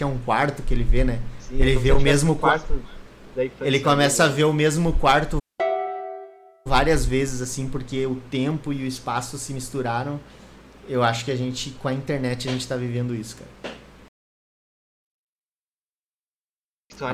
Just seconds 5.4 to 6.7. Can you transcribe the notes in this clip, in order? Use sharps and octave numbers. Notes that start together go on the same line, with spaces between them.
G4 E5 F#5